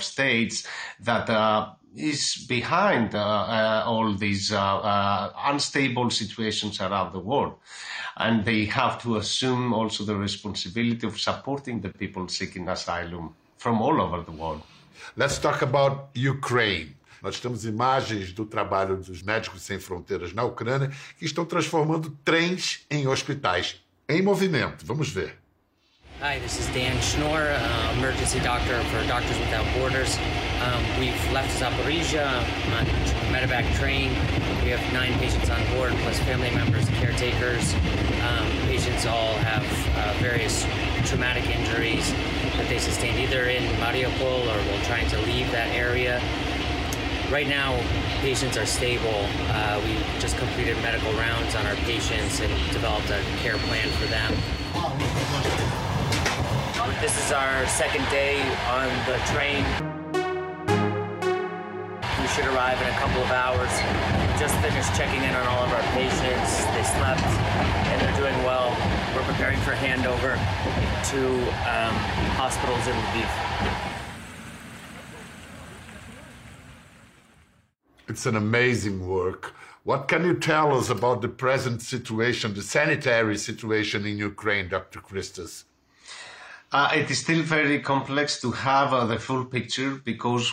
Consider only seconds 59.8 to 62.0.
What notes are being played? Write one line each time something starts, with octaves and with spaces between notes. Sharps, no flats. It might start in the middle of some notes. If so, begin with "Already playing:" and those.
Already playing: F2 D#3 D#4
F#4
G#2 F3 G#4
F#4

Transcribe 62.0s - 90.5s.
We should arrive in a couple of hours. Just finished checking in on all of our patients. They slept and they're doing well. We're preparing for handover to um, hospitals in Lviv. It's an amazing work. What can you tell us about the present situation, the sanitary situation in Ukraine, Dr. Christos? Uh, it is still very complex to have uh, the full picture because